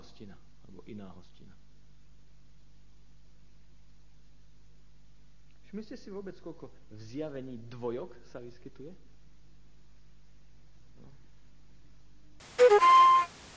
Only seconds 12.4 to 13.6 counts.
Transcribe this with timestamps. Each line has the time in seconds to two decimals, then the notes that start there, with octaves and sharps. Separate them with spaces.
12.59 B4
12.70 G#4
12.80 C6